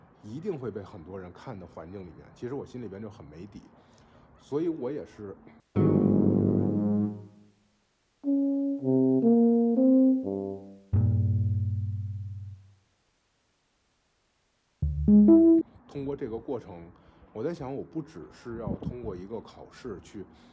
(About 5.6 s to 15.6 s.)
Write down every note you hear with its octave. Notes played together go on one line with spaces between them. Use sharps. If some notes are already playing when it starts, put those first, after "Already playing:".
G1 G#2 D#3 F#3
C#4
C3
A#3
C4
G2
G2 A#2
D2
G#3
E4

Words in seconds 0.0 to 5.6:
一定会被很多人看的环境里面，其实我心里边就很没底。所以我也是